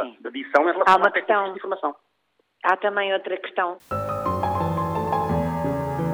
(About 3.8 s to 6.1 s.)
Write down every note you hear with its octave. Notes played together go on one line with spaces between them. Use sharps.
G#1 E6
D#6
F#2 C6
G#5
C6
E3 A5
C6
A3 A5
A5
G#5
E2
C#3
E3